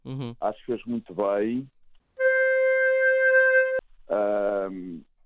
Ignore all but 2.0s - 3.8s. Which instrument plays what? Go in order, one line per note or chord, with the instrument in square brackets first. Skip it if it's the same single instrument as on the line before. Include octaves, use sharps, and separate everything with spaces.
[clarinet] C5